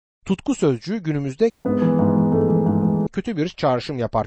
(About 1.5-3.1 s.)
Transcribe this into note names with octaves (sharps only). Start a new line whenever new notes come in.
G#2 B3
E3
G#2
E3
G#2 A3
E3
G#2
E3